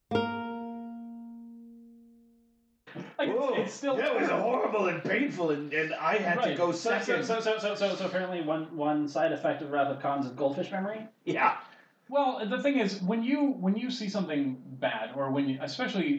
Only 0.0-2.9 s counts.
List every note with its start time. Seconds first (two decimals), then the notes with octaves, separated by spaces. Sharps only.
0.11 A#3 A#4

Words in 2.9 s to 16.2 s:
Like it's, it's still. that was horrible and painful, and, and I had to go So, second. so, so, so, so, so, so apparently one, one side effect of Wrath of Khans is goldfish memory. yeah, Well, the thing is, when you when you see something bad, or when you, especially